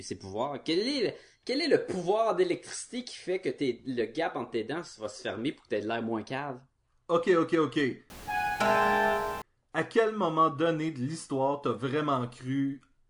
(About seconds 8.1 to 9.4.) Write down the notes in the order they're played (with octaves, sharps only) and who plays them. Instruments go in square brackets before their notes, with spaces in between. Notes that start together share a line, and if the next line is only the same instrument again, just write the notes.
[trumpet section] F#5 G#5
[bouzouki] G#3 A#3 E5 [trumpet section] D4 G5 A5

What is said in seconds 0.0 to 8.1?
ses pouvoirs? Quel est le, quel est le pouvoir d'électricité qui fait que t'es, le gap entre tes dents va se fermer pour que t'aies de l'air moins cave? Ok, ok, ok.